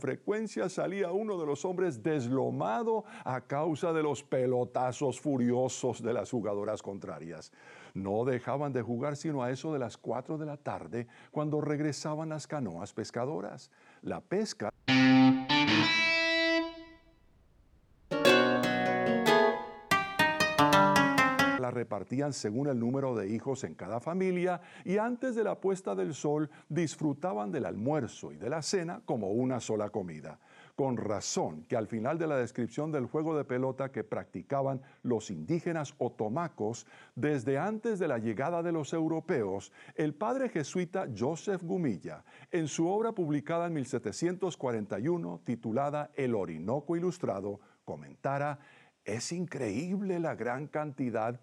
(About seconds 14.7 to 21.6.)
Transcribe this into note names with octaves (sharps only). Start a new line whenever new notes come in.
C3
D3
A2 D#3
E4
C#4 D4 A#4
B2 F#4 C5 C#5
F#3
B4 C#5
A#3 C#5
A3 B3 G#4
G4
D#4
D#5
D3
G3
C#4
C4
C#4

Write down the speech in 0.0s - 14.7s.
frecuencia salía uno de los hombres deslomado a causa de los pelotazos furiosos de las jugadoras contrarias. No dejaban de jugar sino a eso de las cuatro de la tarde, cuando regresaban las canoas pescadoras. La pesca